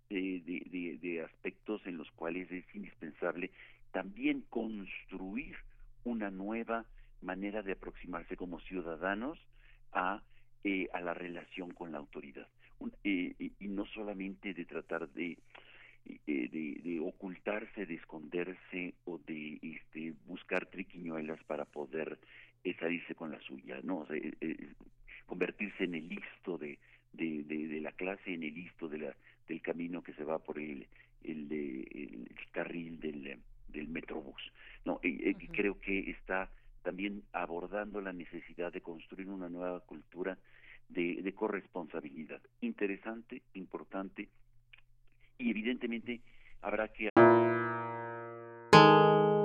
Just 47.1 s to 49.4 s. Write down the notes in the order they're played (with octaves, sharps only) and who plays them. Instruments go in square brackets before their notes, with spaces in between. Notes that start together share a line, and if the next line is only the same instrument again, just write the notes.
[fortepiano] A#2 [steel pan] E4
[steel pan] D#3 A4 [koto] G#3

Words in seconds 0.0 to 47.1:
eh, de, de, aspectos en los cuales es indispensable también construir una nueva manera de aproximarse como ciudadanos a, eh, a la relación con la autoridad. Eh, y no solamente de tratar de, de, de, ocultarse, de esconderse o de este, buscar triquiñuelas para poder salirse con la suya, ¿no? convertirse en el listo de, de, de, la clase, en el listo de la, del camino que se va por el, el, el carril del, del metrobús. No, eh, eh, creo que está también abordando la necesidad de construir una nueva cultura de, corresponsabilidad. Interesante, importante, y evidentemente habrá que